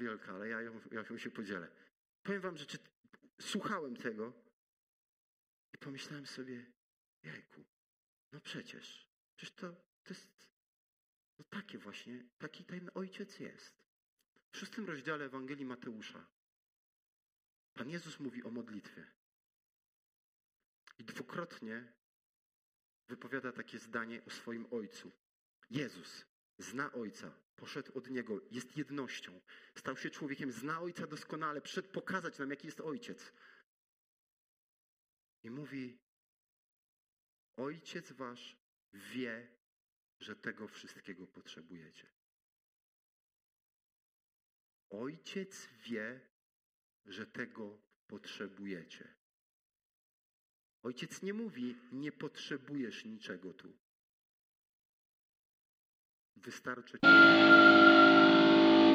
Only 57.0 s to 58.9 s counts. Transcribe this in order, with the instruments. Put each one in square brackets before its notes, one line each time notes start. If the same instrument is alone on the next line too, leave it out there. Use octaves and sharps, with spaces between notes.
[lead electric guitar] C#4 E4 [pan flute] F6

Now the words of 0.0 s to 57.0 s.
wielka, ale ja ją, ja ją się podzielę. Powiem wam, że czy, słuchałem tego i pomyślałem sobie, jajku, no przecież, przecież to, to jest no takie właśnie, taki ten ojciec jest. W szóstym rozdziale Ewangelii Mateusza Pan Jezus mówi o modlitwie. I dwukrotnie wypowiada takie zdanie o swoim Ojcu. Jezus zna Ojca, poszedł od Niego, jest jednością, stał się człowiekiem, zna Ojca doskonale, przyszedł pokazać nam, jaki jest Ojciec. I mówi, Ojciec Wasz wie, że tego wszystkiego potrzebujecie. Ojciec wie, że tego potrzebujecie. Ojciec nie mówi, nie potrzebujesz niczego tu. Wystarczę